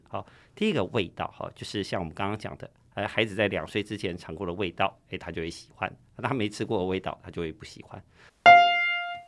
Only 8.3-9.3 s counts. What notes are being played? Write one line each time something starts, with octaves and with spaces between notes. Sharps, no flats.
F5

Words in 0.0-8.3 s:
好，第一个味道，哈，就是像我们刚刚讲的，呃，孩子在两岁之前尝过的味道，诶，他就会喜欢；他没吃过的味道，他就会不喜欢。